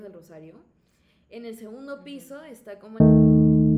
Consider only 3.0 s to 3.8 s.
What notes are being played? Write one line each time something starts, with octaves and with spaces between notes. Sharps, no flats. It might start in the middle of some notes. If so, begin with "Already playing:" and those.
Already playing: D#2 D#3 A3 D#4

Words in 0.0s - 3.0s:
del Rosario. En el segundo piso está como